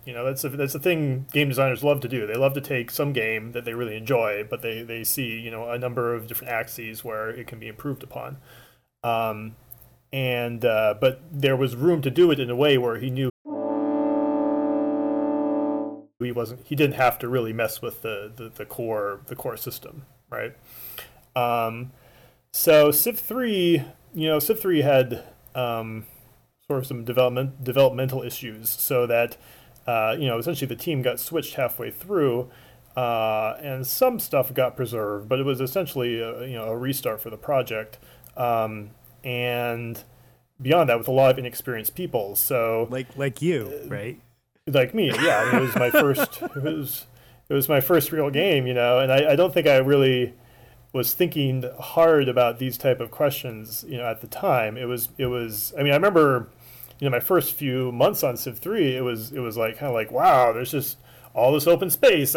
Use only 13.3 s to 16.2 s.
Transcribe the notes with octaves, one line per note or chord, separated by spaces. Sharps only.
A2 C#4 D4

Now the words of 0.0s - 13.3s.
You know that's a, that's a thing game designers love to do. They love to take some game that they really enjoy, but they they see you know a number of different axes where it can be improved upon. Um, and uh, but there was room to do it in a way where he knew